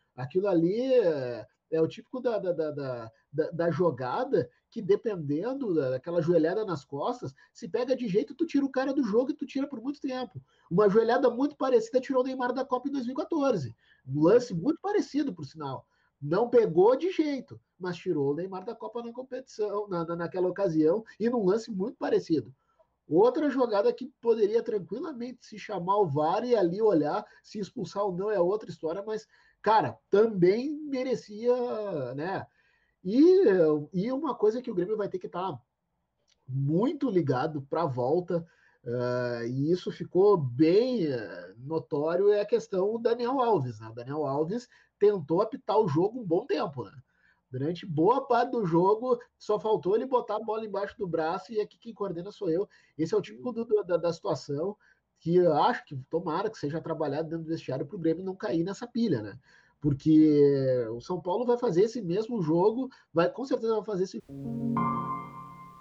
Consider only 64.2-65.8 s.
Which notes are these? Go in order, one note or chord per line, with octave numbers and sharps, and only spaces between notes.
C#3
A#3
C#3
F3 C6 D6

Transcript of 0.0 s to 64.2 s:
Aquilo ali é, é o típico da, da, da, da, da jogada que, dependendo daquela joelhada nas costas, se pega de jeito, tu tira o cara do jogo e tu tira por muito tempo. Uma joelhada muito parecida tirou o Neymar da Copa em 2014. Um lance muito parecido, por sinal. Não pegou de jeito, mas tirou o Neymar da Copa na competição, na, naquela ocasião, e num lance muito parecido. Outra jogada que poderia tranquilamente se chamar o VAR e ali olhar se expulsar ou não é outra história, mas, cara, também merecia, né? E, e uma coisa que o Grêmio vai ter que estar tá muito ligado para a volta, uh, e isso ficou bem uh, notório, é a questão do Daniel Alves. Né? O Daniel Alves tentou apitar o jogo um bom tempo, né? Durante boa parte do jogo, só faltou ele botar a bola embaixo do braço e aqui quem coordena sou eu. Esse é o tipo do, da, da situação que eu acho que tomara que seja trabalhado dentro do vestiário para o Grêmio não cair nessa pilha, né? Porque o São Paulo vai fazer esse mesmo jogo, vai com certeza vai fazer esse